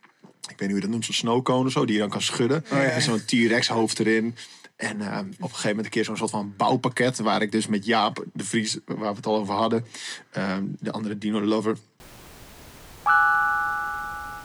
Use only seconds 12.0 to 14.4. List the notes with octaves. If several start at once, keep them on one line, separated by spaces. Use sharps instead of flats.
G#5 D6 E6 F#6